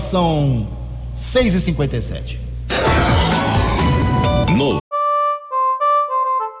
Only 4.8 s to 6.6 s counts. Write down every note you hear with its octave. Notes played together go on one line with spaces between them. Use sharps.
D5
C5
D5
C5
C5
A4